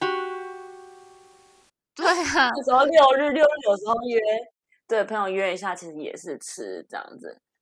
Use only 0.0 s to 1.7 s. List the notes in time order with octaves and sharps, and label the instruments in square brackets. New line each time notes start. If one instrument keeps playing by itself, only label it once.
[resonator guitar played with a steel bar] F#4 G4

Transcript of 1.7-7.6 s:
对啊，有时候六日六日有时候约，对朋友约一下，其实也是吃这样子。